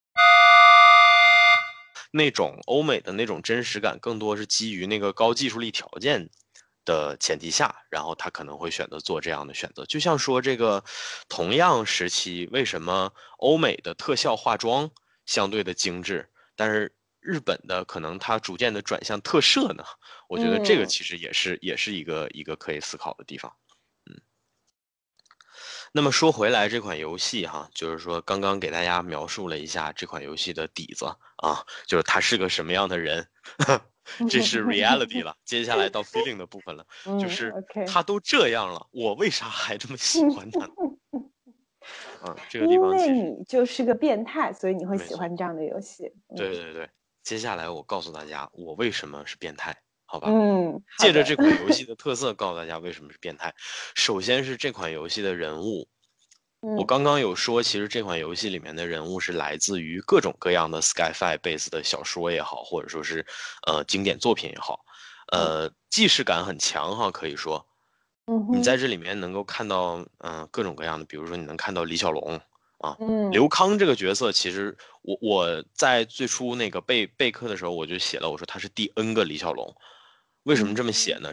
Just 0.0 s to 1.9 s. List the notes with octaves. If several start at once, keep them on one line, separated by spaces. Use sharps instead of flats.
F5 D6 D#6 F#6